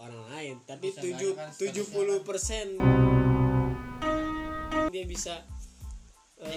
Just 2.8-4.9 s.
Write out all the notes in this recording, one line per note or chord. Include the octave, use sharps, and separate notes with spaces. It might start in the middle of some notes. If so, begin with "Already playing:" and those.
Already playing: C2 B2 G3 B3 C4 F#4
D#4
D#4